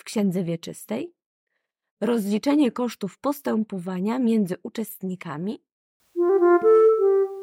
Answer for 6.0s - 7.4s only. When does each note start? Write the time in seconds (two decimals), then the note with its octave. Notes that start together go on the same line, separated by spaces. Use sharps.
6.17 F4
6.29 G4
6.40 F4
6.63 A4
6.99 G4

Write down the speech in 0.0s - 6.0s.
księdze wieczystej, rozliczenie kosztów postępowania między uczestnikami,